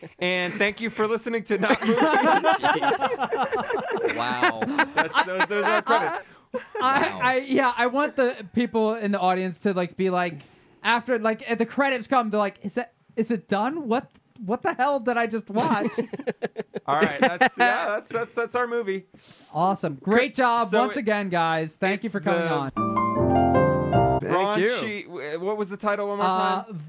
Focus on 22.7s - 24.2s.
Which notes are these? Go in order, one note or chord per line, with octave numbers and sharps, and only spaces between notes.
A2 G3 D6
C6
F2 C3 F3 A3 D5
G5
F5
F2 D3 G3 C5
C2 C3 G3 F5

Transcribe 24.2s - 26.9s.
Thank you. What was the title one more Uh, time?